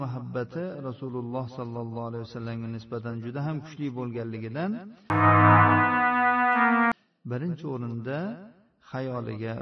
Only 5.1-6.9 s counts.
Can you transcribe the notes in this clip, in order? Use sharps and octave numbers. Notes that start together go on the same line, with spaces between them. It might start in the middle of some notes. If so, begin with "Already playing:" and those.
Already playing: G#2 E3 D#4
B3
A#3